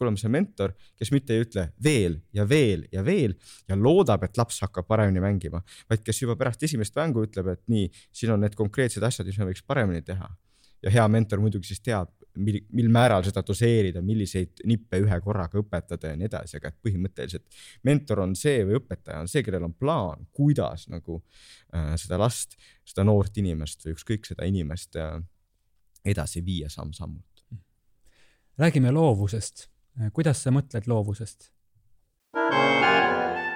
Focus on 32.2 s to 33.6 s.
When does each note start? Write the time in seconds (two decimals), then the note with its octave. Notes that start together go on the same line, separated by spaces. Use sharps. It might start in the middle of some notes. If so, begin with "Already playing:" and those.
32.35 D4 E4 A#4
32.51 A#2 C#3 C5 C#6 G6
32.81 F#2 F4 G4 F#5 G#5 F6
33.02 F2 B3
33.36 A5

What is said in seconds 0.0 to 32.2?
olema see mentor, kes mitte ei ütle veel ja veel ja veel ja loodab, et laps hakkab paremini mängima. vaid kes juba pärast esimest mängu ütleb, et nii, siin on need konkreetsed asjad, mis me võiks paremini teha. ja hea mentor muidugi siis teab, mil, mil määral seda doseerida, milliseid nippe ühe korraga õpetada ja nii edasi, aga et põhimõtteliselt. mentor on see või õpetaja on see, kellel on plaan, kuidas nagu äh, seda last, seda noort inimest või ükskõik seda inimest äh, edasi viia samm-sammult. räägime loovusest, kuidas sa mõtled loovusest?